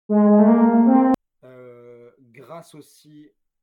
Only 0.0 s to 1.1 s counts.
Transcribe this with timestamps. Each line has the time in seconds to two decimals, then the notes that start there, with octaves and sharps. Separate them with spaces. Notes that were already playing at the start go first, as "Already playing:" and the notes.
0.09 G#3
0.30 G#3
0.39 A3
0.48 A#3
0.86 C4